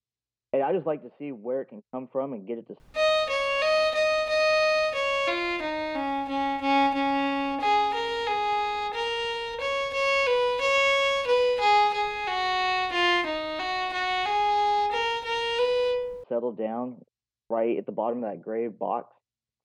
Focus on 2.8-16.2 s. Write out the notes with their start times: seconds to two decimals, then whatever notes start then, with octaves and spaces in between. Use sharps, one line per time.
2.96 D#5
3.30 C#5
3.62 D#5
3.95 D#5
4.29 D#5
4.95 C#5
5.28 F4
5.62 D#4
5.95 C#4
6.29 C#4
6.61 C#4
6.94 C#4
7.61 G#4
7.94 A#4
8.27 G#4
8.94 A#4
9.60 C#5
9.94 C#5
10.27 B4
10.61 C#5
11.27 B4
11.60 G#4
11.94 G#4
12.27 F#4
12.92 F4
13.26 D#4
13.59 F#4
13.93 F#4
14.26 G#4
14.92 A#4
15.25 A#4
15.58 B4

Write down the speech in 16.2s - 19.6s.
settle down right at the bottom of that gray box